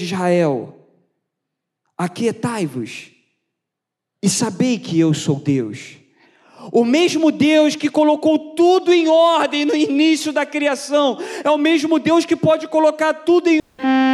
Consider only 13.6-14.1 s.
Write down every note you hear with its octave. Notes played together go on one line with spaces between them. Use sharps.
C4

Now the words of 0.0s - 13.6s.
Israel: Aquietai-vos e sabei que eu sou Deus. O mesmo Deus que colocou tudo em ordem no início da criação, é o mesmo Deus que pode colocar tudo em